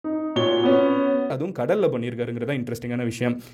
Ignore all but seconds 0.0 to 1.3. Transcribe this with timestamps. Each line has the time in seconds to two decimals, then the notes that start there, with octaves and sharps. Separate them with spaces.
0.04 D#4
0.36 A#2 F#4 C#5 G7
0.63 B3 C#4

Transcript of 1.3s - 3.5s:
அதுவும் கடலில் பண்ணியிருக்காருங்கிறதா இன்ட்ரெஸ்டிங்கான விஷயம்.